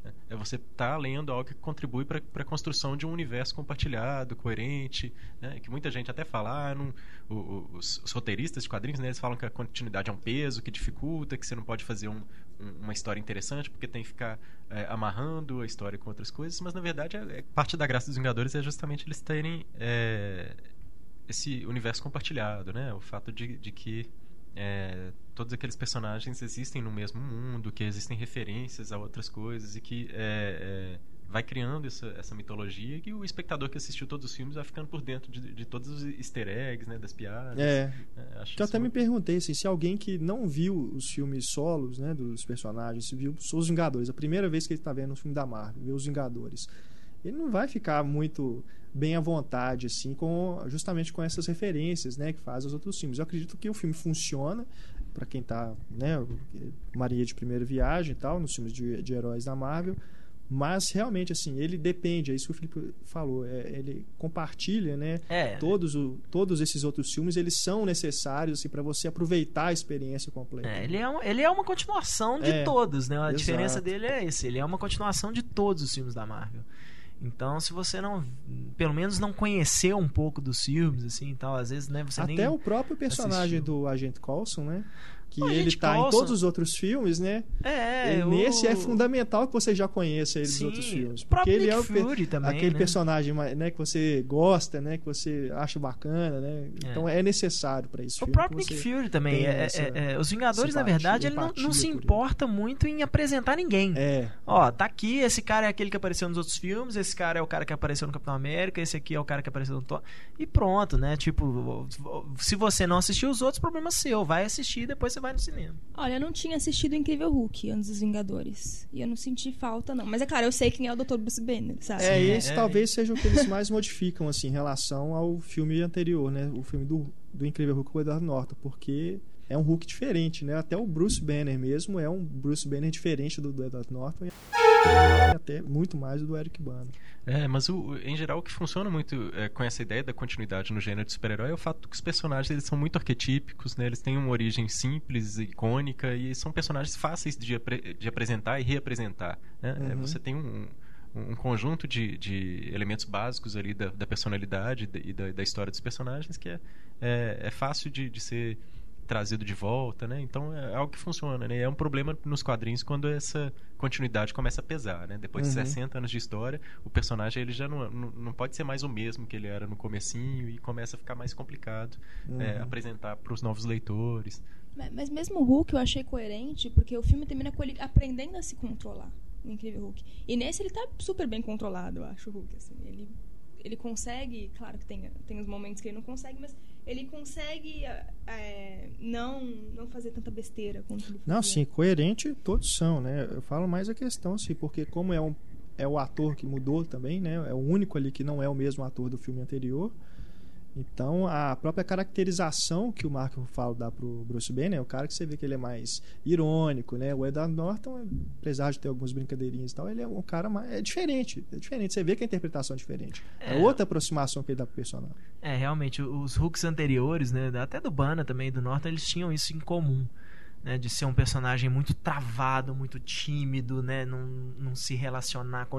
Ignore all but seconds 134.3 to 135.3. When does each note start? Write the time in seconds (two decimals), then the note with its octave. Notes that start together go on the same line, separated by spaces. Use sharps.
134.52 A4 A#4 G#5
134.81 E2 F#5 A6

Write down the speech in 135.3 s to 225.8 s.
até muito mais do Eric Bana. É, mas o, em geral o que funciona muito é, com essa ideia da continuidade no gênero de super-herói é o fato que os personagens eles são muito arquetípicos, né? Eles têm uma origem simples, icônica e são personagens fáceis de, apre- de apresentar e reapresentar. Né? É, Uhum. você tem um, um conjunto de, de elementos básicos ali da, da personalidade e da, da história dos personagens que é, é, é fácil de, de ser trazido de volta, né? Então é algo que funciona, né? É um problema nos quadrinhos quando essa continuidade começa a pesar, né? Depois de Uhum. 60 anos de história, o personagem ele já não, não, não pode ser mais o mesmo que ele era no comecinho e começa a ficar mais complicado é, Uhum. apresentar para os novos leitores. Mas- Mas mesmo o Hulk eu achei coerente, porque o filme termina com ele aprendendo a se controlar. O Incrível Hulk. E nesse ele tá super bem controlado, eu acho, o Hulk. Assim. Ele, ele consegue, claro que tem, tem os momentos que ele não consegue, mas ele consegue é, não, não fazer tanta besteira quanto ele Não, sim, coerente todos são, né? Eu falo mais a questão, assim, porque como é um é o ator que mudou também, né? É o único ali que não é o mesmo ator do filme anterior. Então, a própria caracterização que o Mark Ruffalo dá pro Bruce Banner é o cara que você vê que ele é mais irônico, né? O Edward Norton, apesar de ter algumas brincadeirinhas e tal, ele é um cara mais... É diferente, é diferente. Você vê que a interpretação é diferente. É, É. outra aproximação que ele dá pro personagem. É, realmente, os Hulks anteriores, né? Até do Bana também, do Norton, eles tinham isso em comum. né, de ser um personagem muito travado, muito tímido, né, não, não se relacionar com